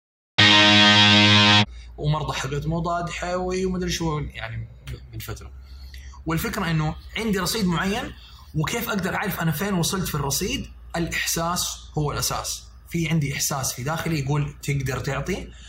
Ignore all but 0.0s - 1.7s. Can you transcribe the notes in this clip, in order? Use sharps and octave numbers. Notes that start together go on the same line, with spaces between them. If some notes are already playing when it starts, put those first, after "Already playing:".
G#2 D#4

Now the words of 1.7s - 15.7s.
ومرضى حقت مضاد حيوي ومدري شو يعني من فترة. والفكرة إنه عندي رصيد معين وكيف أقدر أعرف أنا فين وصلت في الرصيد؟ الإحساس هو الأساس. في عندي إحساس في داخلي يقول تقدر تعطي